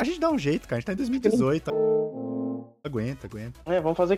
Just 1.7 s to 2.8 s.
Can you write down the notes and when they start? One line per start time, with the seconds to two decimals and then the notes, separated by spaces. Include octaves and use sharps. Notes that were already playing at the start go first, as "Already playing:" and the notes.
Already playing: D#3 A3 D#4 A4
2.11 A#2 A3 C4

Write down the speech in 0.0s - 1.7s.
gente dá um jeito, cara. A gente tá em 2018,